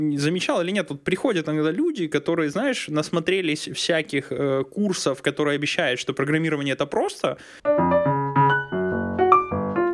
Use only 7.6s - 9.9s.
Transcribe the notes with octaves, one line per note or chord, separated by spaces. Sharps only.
D4
F2
D5
C#3
C#3
F#6
F#2
F#1
F#4
D6
G1
F4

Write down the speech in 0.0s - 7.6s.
замечал или нет, тут приходят иногда люди, которые, знаешь, насмотрелись всяких э, курсов, которые обещают, что программирование это просто,